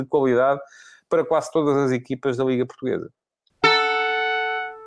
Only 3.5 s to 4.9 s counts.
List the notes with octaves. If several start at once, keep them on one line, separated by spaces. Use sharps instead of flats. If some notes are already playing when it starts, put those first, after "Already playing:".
A4 F#5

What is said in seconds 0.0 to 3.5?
qualidade para quase todas as equipas da Liga Portuguesa.